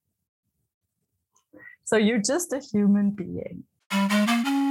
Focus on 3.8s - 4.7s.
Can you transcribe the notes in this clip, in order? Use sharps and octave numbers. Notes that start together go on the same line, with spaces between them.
G3
G#3
A#3
C#4